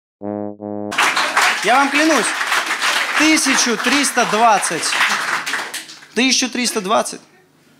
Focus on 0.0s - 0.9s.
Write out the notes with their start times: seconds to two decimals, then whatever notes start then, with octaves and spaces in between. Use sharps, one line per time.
0.23 G#2
0.61 G#2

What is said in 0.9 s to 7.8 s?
Я вам клянусь, 1320. 1320.